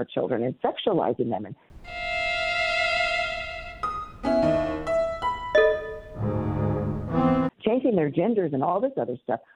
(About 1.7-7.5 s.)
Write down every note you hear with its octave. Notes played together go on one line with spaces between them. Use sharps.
E5 F5
D#6
B3 C#4 E4
D#2 D#4 E4
E5
B5
A4 D#5
D2 G#2
E3 B3 C4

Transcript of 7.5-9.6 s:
changing their genders and all this other stuff?